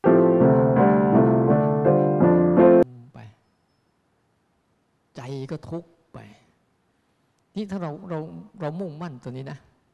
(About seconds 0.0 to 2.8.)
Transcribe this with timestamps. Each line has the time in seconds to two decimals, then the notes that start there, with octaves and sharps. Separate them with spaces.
0.04 A2 F3 A3 C4 G4
0.40 D2 C3 A3 C4
0.76 D2 D3 G3
1.12 C2 C3 A3 F4
1.48 D3 A3 D4
1.85 D3 G3 F4 C5
2.20 F2 F3 D4
2.57 F3 A3 C4 F4 C5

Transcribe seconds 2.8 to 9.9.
ไปใจก็ทุกข์ไปนี่ถ้าเราเราเรามุ่งมั่นตัวนี้นะ